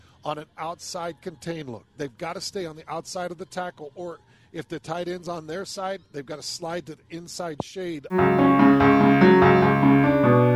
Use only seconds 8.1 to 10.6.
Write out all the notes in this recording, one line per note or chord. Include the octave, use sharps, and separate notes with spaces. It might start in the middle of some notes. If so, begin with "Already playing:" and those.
Already playing: F#3
C#2
C#4
C#3
C#2
C#3
F#3
C#2
C#2
C#3
D4
B2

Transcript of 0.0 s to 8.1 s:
on an outside contain look. They've got to stay on the outside of the tackle, or if the tight end's on their side, they've got to slide to the inside shade